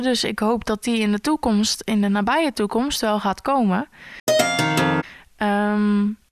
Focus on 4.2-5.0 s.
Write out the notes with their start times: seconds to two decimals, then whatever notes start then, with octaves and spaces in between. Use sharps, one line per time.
4.28 D#5
4.39 F2 F5
4.59 D#3
4.77 F2